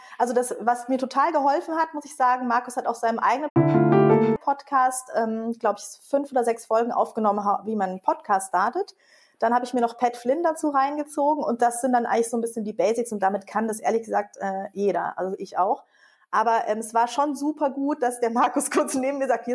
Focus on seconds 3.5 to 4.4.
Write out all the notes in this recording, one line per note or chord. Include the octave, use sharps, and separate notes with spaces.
D3 E4
A3 F4
A3 G4
A#3 A4